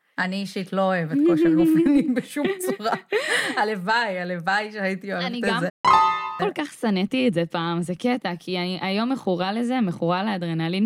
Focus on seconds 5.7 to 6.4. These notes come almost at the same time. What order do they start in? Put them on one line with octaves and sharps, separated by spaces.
B5 C6 D#6 A5